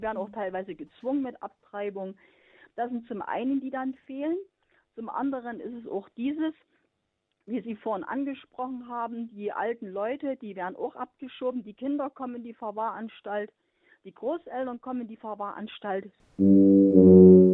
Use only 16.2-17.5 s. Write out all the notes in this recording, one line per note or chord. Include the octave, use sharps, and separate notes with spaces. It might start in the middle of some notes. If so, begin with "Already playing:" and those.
G2
F#2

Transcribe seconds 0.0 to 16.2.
werden auch mhm. teilweise gezwungen mit Abtreibung. Das sind zum einen, die dann fehlen. Zum anderen ist es auch dieses, wie Sie vorhin angesprochen haben, die alten Leute, die werden auch abgeschoben, die Kinder kommen in die Verwahranstalt, die Großeltern kommen in die Verwahranstalt.